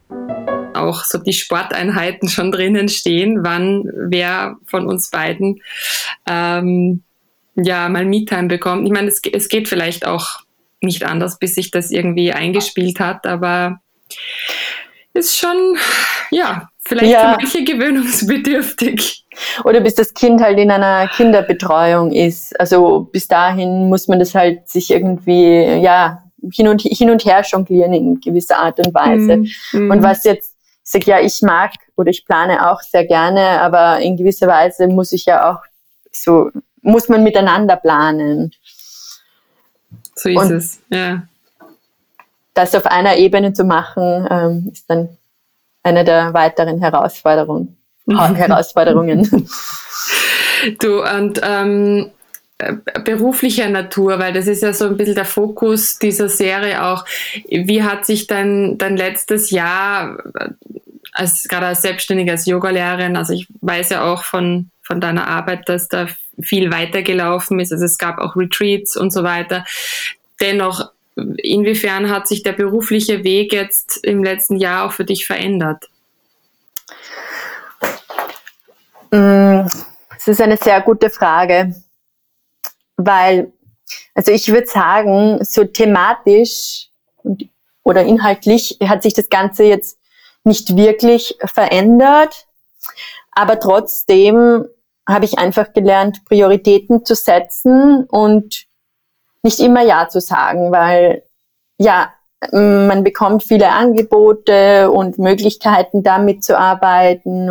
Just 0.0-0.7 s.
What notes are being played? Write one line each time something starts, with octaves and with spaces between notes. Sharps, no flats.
G3 B3
A#2 E5
G3 B3 C#5